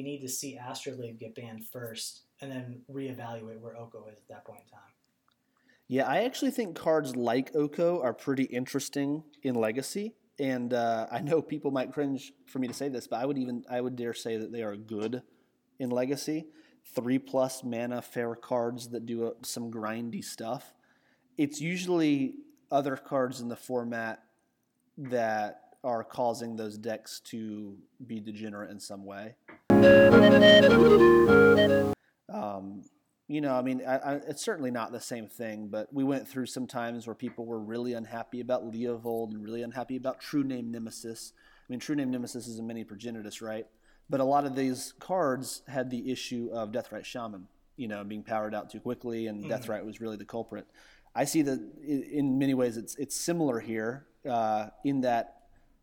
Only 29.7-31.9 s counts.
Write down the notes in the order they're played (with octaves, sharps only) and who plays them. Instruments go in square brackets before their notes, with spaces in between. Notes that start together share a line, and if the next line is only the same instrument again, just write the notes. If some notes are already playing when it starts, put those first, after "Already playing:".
Already playing: [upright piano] A#1 G#2 G#3 C#4 F4
[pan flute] C#5
[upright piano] A#2 F3 G#3 C#4 [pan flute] A#4
[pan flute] D#5
C#5
D#5
C#5
[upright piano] D#2 D#3 A#3 [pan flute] A#4
[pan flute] F4
A#4
G#4
F4
[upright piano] G#2 D#3 C#4 G#4 [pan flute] A#4
[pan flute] D#5
C#5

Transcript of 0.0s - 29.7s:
need to see Astrolabe get banned first and then reevaluate where Oko is at that point in time. Yeah, I actually think cards like Oko are pretty interesting in Legacy, and uh, I know people might cringe for me to say this, but I would even I would dare say that they are good in Legacy. Three plus mana fair cards that do uh, some grindy stuff. It's usually other cards in the format that are causing those decks to be degenerate in some way.